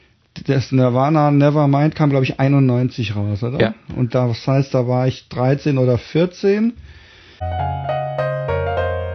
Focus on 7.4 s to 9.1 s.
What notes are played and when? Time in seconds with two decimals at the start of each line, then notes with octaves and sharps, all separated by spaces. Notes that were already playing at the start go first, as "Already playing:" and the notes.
Already playing: F2 D#5 F#5
7.52 F#5
7.59 C#3 F5 G#5
7.84 F5
7.89 C#3 D#5 F#5
8.18 C#3 C5 D#5
8.48 F2 A#4 C#5
8.66 F5
8.77 F2 C5 D#5